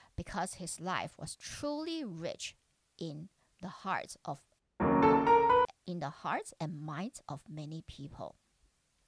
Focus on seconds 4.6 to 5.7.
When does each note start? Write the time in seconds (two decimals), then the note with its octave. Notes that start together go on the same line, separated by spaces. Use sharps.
4.80 F1 D#2 C#3 F#3 A#3
5.02 A4 A5
5.27 A#4 A#5
5.49 B4 B5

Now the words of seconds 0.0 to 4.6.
because his life was truly rich in the hearts of